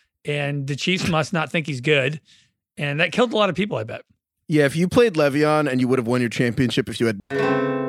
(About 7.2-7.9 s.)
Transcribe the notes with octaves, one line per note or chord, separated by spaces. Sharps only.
C#3 E3 A3 C4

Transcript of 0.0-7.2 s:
And the Chiefs must not think he's good. And that killed a lot of people, I bet. Yeah, if you played Le'Veon and you would have won your championship, if you had